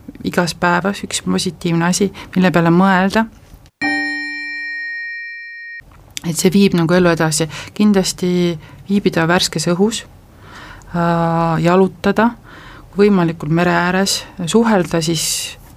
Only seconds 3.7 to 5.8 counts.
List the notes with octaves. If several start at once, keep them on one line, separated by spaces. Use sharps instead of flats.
D4 G5 A#6 D7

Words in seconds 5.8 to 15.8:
et see viib nagu elu edasi, kindlasti viibida värskes õhus äh,, jalutada, võimalikult mere ääres, suhelda siis